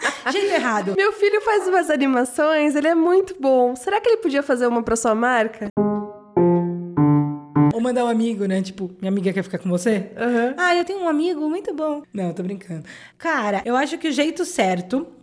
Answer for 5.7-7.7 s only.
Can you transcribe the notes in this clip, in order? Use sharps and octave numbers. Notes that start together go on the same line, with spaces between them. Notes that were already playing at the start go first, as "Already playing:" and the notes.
G#3
F3
D3
D3